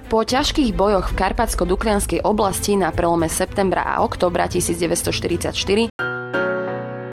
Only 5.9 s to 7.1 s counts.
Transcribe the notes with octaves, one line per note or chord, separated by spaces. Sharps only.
B2 F6 G6
F#3 A3 C#4 F6 G6
B2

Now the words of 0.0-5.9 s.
Po ťažkých bojoch v Karpatsko-Duklianskej oblasti na prelome septembra a oktobra 1944